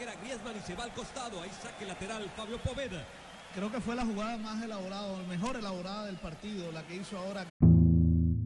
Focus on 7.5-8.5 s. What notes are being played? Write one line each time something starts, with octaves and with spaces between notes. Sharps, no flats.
E2 A2 E3 B3